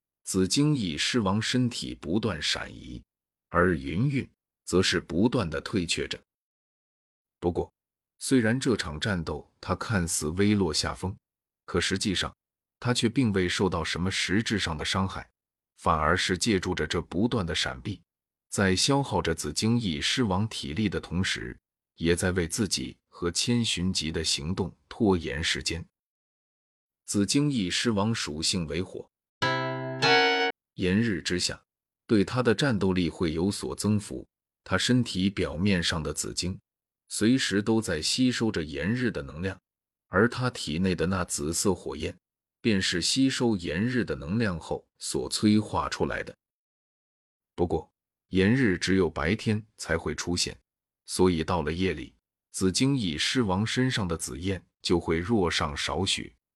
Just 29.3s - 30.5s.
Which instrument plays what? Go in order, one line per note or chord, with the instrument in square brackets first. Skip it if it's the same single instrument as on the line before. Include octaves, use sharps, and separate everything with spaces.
[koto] C3 E4
[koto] C#4 G#5 A5 [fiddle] A#4 F#5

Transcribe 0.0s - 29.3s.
紫荆翼狮王身体不断闪移，而云云则是不断的退却着。不过，虽然这场战斗他看似微落下风，可实际上。他却并未受到什么实质上的伤害，反而是借助着这不断的闪避，在消耗着紫荆翼狮王体力的同时，也在为自己和千寻疾的行动拖延时间。紫荆翼狮王属性为火，